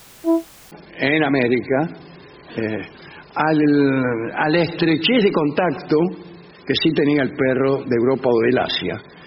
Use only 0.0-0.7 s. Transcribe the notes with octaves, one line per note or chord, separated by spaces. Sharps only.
E4